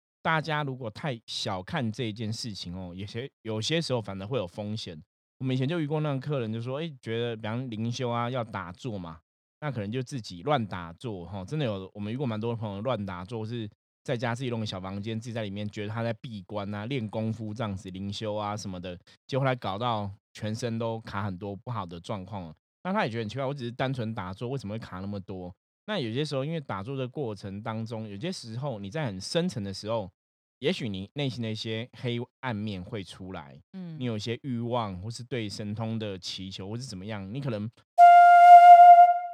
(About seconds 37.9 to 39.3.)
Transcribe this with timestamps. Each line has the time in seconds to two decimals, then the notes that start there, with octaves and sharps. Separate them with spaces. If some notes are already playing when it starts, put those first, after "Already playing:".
37.98 F5